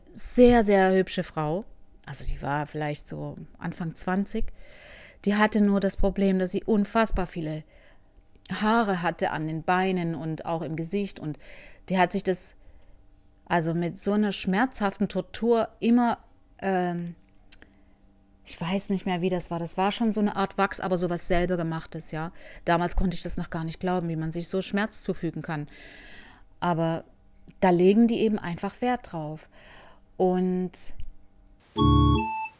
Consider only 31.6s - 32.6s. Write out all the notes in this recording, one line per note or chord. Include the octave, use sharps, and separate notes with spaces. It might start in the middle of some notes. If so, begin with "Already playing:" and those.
D2 A2 C#3 D4 C#6
A5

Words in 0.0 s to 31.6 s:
sehr, sehr hübsche Frau, also die war vielleicht so Anfang 20, die hatte nur das Problem, dass sie unfassbar viele Haare hatte an den Beinen und auch im Gesicht und die hat sich das also mit so einer schmerzhaften Tortur immer ähm, ich weiß nicht mehr, wie das war. Das war schon so eine Art Wachs, aber sowas selber gemachtes, ja. Damals konnte ich das noch gar nicht glauben, wie man sich so Schmerz zufügen kann. Aber da legen die eben einfach Wert drauf. Und